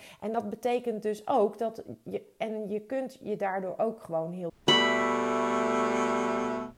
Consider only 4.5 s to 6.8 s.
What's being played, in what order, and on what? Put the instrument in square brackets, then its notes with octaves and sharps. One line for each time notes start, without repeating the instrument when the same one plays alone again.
[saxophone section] B2 G3 A3 [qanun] B5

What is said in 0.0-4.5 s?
En dat betekent dus ook dat je, en je kunt je daardoor ook gewoon heel